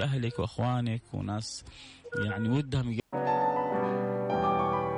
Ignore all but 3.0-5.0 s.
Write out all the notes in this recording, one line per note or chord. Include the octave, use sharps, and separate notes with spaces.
C#3 F#3 B3 D4
A5
A5
B5
B2 G3 D4
E2 B2 G3 C#4 G5
D6
C#6
B5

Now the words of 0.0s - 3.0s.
أهلك وأخوانك وناس يعني ودها من